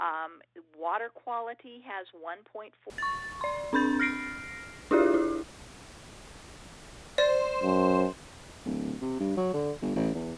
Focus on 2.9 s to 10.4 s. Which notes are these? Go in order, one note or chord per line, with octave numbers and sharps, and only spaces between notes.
C#6 A6
D5 C6
C4 D4 B5 G6 A6
F6 A#6 C7 D7
D4 E4 F4 G4 G#4 D5
E4
C5 D5
F#2
D1
C3
G2
F#3
D3
G1
A1
E2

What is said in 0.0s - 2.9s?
Um, water quality has $1.4